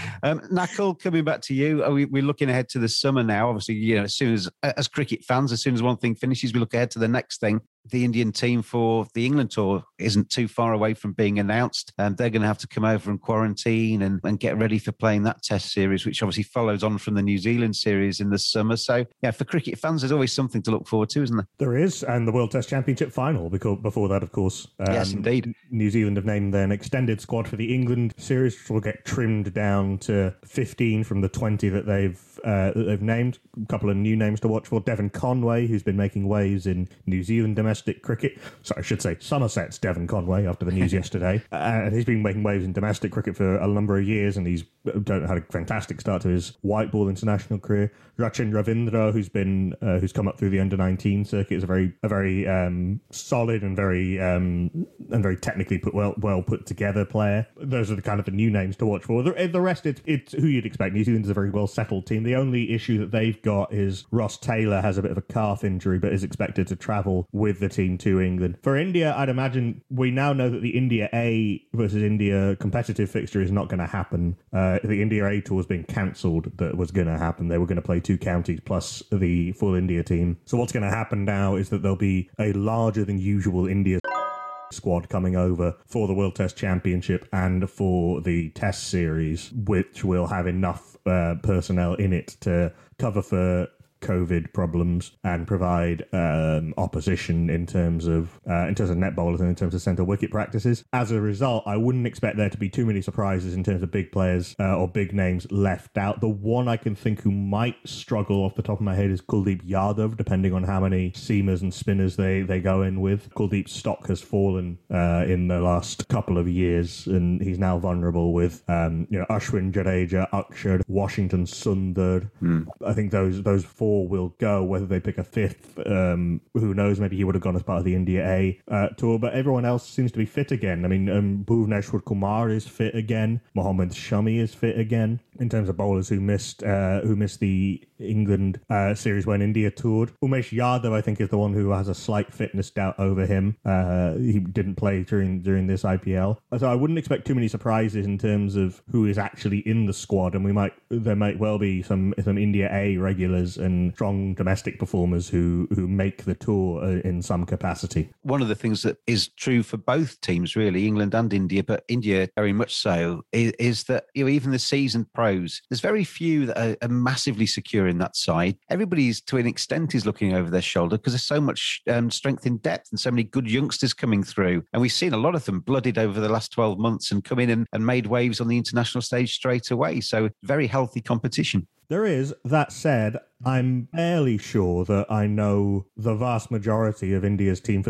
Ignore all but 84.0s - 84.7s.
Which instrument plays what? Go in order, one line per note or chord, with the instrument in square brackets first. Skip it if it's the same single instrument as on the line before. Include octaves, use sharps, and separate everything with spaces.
[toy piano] C#5
B5
F#5
D#6
D5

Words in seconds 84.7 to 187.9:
squad coming over for the World Test Championship and for the Test series, which will have enough uh, personnel in it to cover for COVID problems and provide um, opposition in terms of uh, in terms of net bowlers and in terms of centre wicket practices. As a result, I wouldn't expect there to be too many surprises in terms of big players uh, or big names left out. The one I can think who might struggle off the top of my head is Kuldeep Yadav, depending on how many seamers and spinners they, they go in with. Kuldeep's stock has fallen uh, in the last couple of years, and he's now vulnerable with um, you know Ashwin Jadeja, Akshar, Washington Sundar. Mm. I think those those four four will go. Whether they pick a fifth, um, who knows? Maybe he would have gone as part of the India A uh, tour. But everyone else seems to be fit again. I mean, um, Bhuvneshwar Kumar is fit again. Mohammad Shami is fit again. In terms of bowlers who missed uh, who missed the England uh, series when India toured, Umesh Yadav I think is the one who has a slight fitness doubt over him. Uh, he didn't play during during this IPL, so I wouldn't expect too many surprises in terms of who is actually in the squad. And we might there might well be some some India A regulars and strong domestic performers who who make the tour uh, in some capacity. One of the things that is true for both teams, really, England and India, but India very much so, is, is that you know even the seasoned pros, there's very few that are, are massively secure in that side. Everybody's to an extent is looking over their shoulder because there's so much um, strength in depth and so many good youngsters coming through, and we've seen a lot of them blooded over the last 12 months and come in and, and made waves on the international stage straight away. So very healthy competition. There is. That said, I'm barely sure that I know the vast majority of India's team for